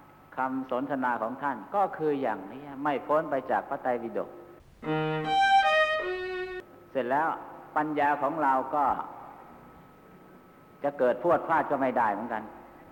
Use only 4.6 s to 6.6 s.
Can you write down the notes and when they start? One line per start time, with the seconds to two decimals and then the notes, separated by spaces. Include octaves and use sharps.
4.84 D#3
5.27 G5
5.65 D#5
6.02 F#4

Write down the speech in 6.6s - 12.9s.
เสร็จแล้วปัญญาของเราก็จะเกิดพรวดพลาดก็ไม่ได้เหมือนกัน